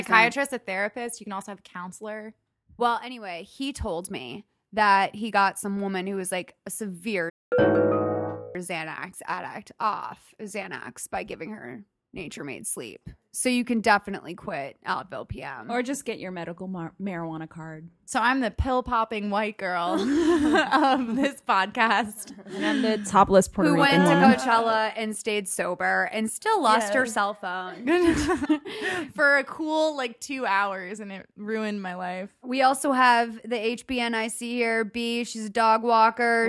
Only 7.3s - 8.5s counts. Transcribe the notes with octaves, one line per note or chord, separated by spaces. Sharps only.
B4
G#2 E3 A3 D#4 F#4 C#5
B4
A4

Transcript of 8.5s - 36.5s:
Xanax addict off Xanax by giving her nature made sleep. So you can definitely quit Advil PM. Or just get your medical mar- marijuana card. So I'm the pill popping white girl of this podcast. And I'm the topless Puerto Who Rican went to one. Coachella and stayed sober and still lost Yeah. her cell phone. for a cool like two hours and it ruined my life. We also have the HBNIC here. B, she's a dog walker.